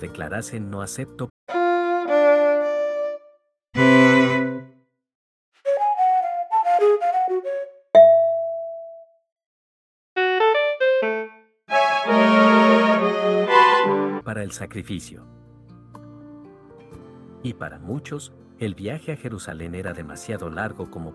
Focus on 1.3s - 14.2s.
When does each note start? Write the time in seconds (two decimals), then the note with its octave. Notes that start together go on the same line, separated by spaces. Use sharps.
1.49 F4
2.09 D4
2.62 D5
3.76 C3 B4
5.66 C#5
5.79 G#5
5.96 F#5
6.22 F5
6.51 A5
6.64 F5
6.80 G#4
7.01 F5
7.13 F#5
7.29 F#4
7.44 C#5
7.95 E5
10.17 F#4
10.40 A4
10.55 D5
10.81 C5
11.02 A3
11.70 C#5 E5 G#5
12.06 G3 A3 A#4 C#5 D#5
12.98 F#3 G#4 D#5
13.49 F#4 G4 B4 A5 B5 C6
13.83 D3 G3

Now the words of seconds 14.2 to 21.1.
para el sacrificio. Y para muchos, el viaje a Jerusalén era demasiado largo como